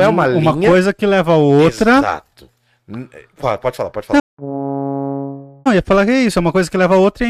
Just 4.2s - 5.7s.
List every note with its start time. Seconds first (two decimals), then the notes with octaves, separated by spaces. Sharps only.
4.41 C#3